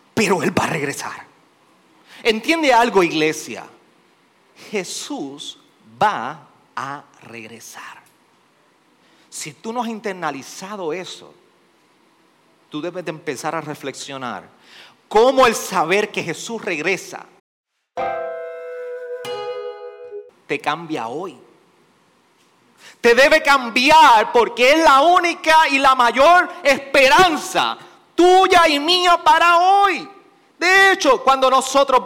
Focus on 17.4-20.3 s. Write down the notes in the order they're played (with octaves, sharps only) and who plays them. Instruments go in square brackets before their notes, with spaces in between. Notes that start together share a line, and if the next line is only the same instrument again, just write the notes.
[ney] B4 [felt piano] C5 E5 [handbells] F5 G5 D#6
[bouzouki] G#4